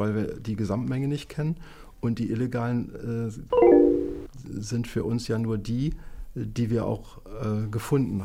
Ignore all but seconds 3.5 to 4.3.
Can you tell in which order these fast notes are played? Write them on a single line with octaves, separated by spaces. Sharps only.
B4 A#4 F4 G4 D4